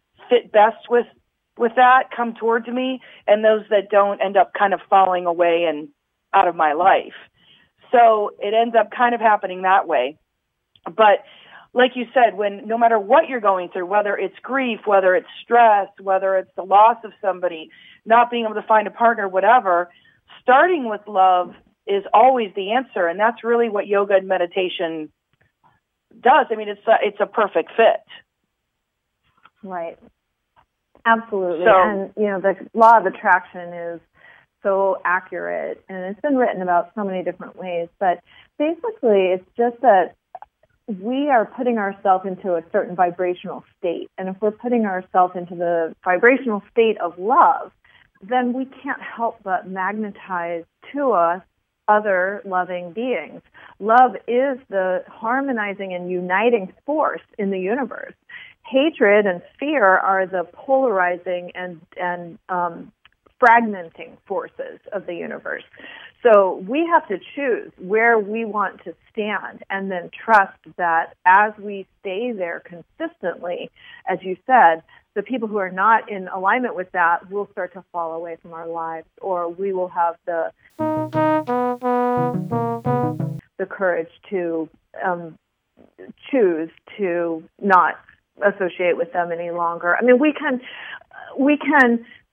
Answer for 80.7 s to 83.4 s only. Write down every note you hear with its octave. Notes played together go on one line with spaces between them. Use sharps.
A#2 D#4
B2
B2 D#3 D#4
B3
B3
C#3 E3
D#3 F#3
B2 D#3 A#3
A#2 C#3 B3
B2 D#3
C#3 E3